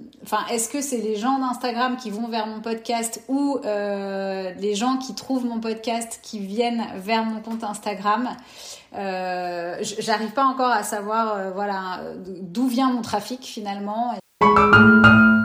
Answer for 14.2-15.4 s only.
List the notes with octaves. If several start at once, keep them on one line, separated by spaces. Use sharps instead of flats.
G#3 B5 C#6
D6 E6
A2 D#6 F6
A2 D#6 F6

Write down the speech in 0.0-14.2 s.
enfin est-ce que c'est les gens d'Instagram qui vont vers mon podcast ou euh, les gens qui trouvent mon podcast qui viennent vers mon compte Instagram? Euh, j'arrive pas encore à savoir euh, voilà d'où vient mon trafic finalement